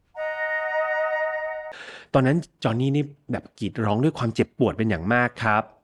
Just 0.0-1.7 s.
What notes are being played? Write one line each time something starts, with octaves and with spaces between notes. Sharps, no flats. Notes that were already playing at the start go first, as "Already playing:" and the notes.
D#5 F#5 A#5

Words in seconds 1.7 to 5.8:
ตอนนั้นจอห์นนี่นี่แบบกรีดร้องด้วยความเจ็บปวดเป็นอย่างมากครับ